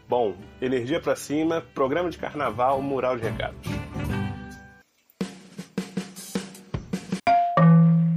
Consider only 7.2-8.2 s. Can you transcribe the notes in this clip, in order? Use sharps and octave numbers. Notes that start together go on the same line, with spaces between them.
F5
E3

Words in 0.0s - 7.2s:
Bom, energia para cima, programa de carnaval, mural de recados.